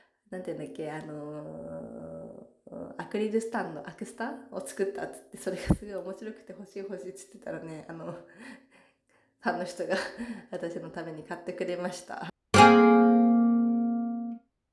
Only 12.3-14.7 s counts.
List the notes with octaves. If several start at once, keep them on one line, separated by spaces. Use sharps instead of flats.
A#3 C4 G#4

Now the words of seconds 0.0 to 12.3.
なんて言うんだっけ、あのー、アクリルスタンド、アクスタを作ったっつって、それがすごい面白くて欲しい欲しいっつってたらね、あの、ファンの人が私のために買ってくれました。